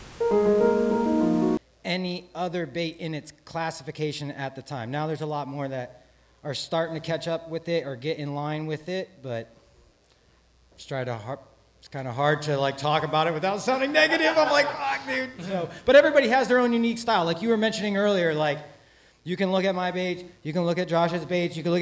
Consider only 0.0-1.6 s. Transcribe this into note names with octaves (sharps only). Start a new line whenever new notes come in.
A#4
G#3 G#4
G#3 G#4
A#3 A#4
A#3 A#4
D#4
F3 F4
F#4